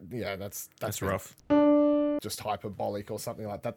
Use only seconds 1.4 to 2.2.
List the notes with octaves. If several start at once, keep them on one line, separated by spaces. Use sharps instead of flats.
D4